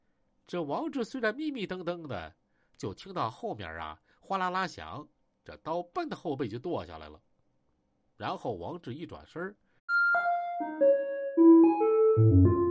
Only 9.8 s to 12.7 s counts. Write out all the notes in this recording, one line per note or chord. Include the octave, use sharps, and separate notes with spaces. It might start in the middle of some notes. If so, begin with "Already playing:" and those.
F6
F5
D#4
C#5
E4
G#5
A4
A2
F#2
F4